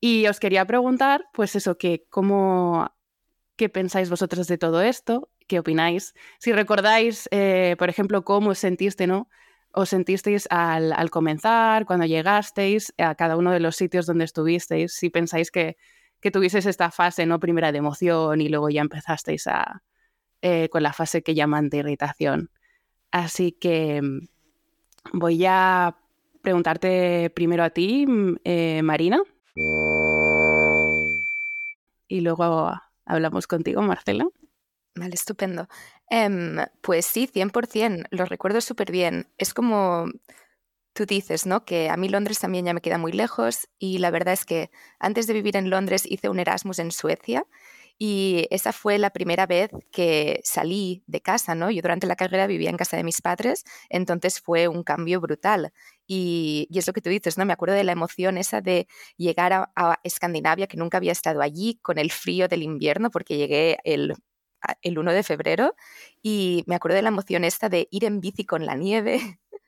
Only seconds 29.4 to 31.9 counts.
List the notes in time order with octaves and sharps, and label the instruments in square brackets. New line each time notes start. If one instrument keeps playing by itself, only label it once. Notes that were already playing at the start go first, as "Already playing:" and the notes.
[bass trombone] D#2 [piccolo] D7